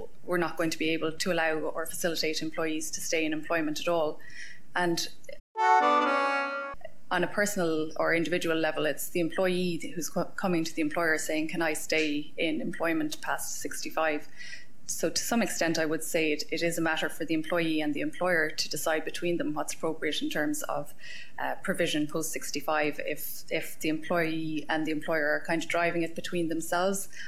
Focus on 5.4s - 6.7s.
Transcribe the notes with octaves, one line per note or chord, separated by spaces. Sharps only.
F#4 A4
B3 D4
D4
C#4